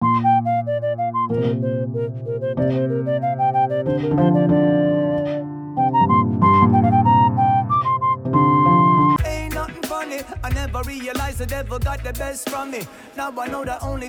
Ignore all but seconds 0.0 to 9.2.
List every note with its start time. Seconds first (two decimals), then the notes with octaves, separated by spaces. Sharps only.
0.01 A#2 C6
0.24 G5
0.45 F5
0.67 D5
0.82 D5
0.98 F5
1.14 C6
1.29 A#2 A#4
1.37 C3
1.45 A#2
1.62 C5
1.94 A#4
2.26 A#4
2.41 C5
2.57 C3 D5
2.74 C5
2.89 A#4
3.06 D5
3.22 F5
3.38 G5
3.53 G5
3.70 D5
3.86 D3 C5
4.02 A#4
4.11 D3
4.17 F3 C5
4.34 D5
4.49 D3 D5
5.77 C3 G5
5.93 A#5
6.01 G2
6.09 A#2 C6
6.42 G2 C6
6.62 A#2
6.73 G5
6.83 A#2 F5
6.91 G5
7.05 C3 A#5
7.37 G5
7.70 D6
7.85 C6
8.01 C6
8.25 C3
8.33 D3 C6
8.66 F3
8.97 D3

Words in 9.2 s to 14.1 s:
ain't nothing funny. I never realized the devil got the best from me. Now I know that only